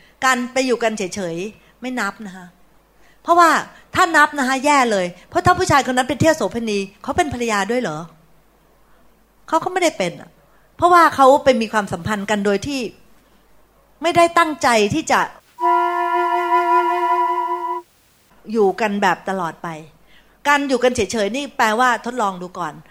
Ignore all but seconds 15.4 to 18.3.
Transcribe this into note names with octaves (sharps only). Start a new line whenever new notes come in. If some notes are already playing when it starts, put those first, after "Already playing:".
F4 A#5 B5